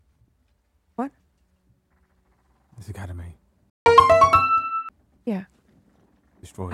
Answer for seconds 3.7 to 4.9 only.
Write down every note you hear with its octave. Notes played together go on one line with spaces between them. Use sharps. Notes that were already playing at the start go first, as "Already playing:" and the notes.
A#4
C6
E5
C#6
E6